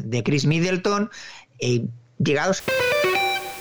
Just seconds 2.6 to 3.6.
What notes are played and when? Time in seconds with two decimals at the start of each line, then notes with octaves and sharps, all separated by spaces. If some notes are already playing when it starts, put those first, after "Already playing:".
2.69 C5
2.80 B4
2.92 D5
3.04 F#4
3.16 G5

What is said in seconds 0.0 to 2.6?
de Chris Middleton, eh, llegados